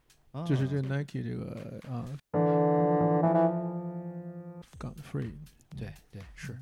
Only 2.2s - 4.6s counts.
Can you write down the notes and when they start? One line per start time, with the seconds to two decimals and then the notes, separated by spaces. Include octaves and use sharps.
2.34 D3 E3
2.78 F3
3.01 E3
3.23 E3 F3
3.34 E3